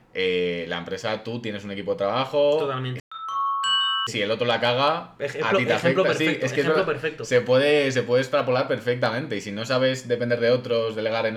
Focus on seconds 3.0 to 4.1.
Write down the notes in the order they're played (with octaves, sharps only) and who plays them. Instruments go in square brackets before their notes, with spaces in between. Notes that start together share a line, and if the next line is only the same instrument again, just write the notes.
[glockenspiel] E6
C#6
C#6
G6 F#7
E6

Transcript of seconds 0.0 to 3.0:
eh, la empresa tú tienes un equipo de trabajo, Totalmente.